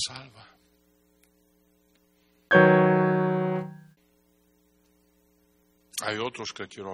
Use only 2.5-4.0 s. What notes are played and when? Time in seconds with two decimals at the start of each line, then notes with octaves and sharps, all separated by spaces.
2.51 D#3 F#3 B4 C#5 G6 G#6